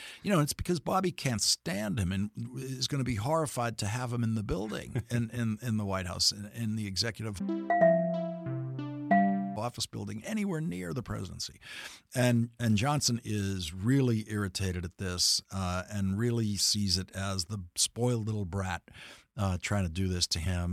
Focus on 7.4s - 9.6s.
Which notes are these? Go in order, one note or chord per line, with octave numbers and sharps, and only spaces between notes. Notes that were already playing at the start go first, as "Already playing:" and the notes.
Already playing: G3 C4
E4
F5
F3 E5
E4
C3
D4
G3 F5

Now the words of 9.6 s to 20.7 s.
office building, anywhere near the presidency. And, and Johnson is really irritated at this uh, and really sees it as the spoiled little brat uh, trying to do this to him.